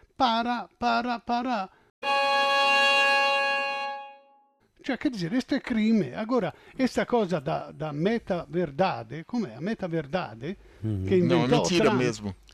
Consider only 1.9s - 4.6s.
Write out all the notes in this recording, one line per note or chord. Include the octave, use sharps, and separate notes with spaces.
C#5 G#5